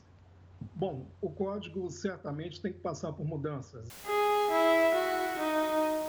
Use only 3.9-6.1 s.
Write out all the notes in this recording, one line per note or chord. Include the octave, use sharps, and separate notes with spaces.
G#4
E4
F#4
D#4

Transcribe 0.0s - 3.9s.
Bom, o código certamente tem que passar por mudanças.